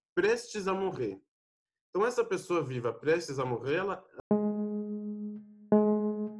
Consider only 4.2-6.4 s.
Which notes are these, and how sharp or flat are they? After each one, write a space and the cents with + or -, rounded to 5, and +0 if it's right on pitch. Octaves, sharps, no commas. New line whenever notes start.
G#3 +15
G#3 +30